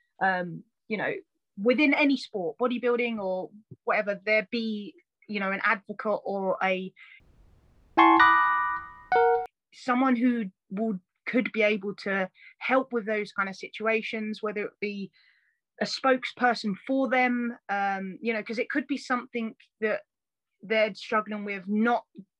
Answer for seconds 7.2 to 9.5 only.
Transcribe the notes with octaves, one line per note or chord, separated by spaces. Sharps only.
E4 F#5 G#5 A5 C6 C#6
B5 D6 D#6 F#6 A#6
A#4 F#5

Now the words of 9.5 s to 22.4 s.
someone who would could be able to help with those kind of situations, whether it be a spokesperson for them, um, you know, because it could be something that they're struggling with, not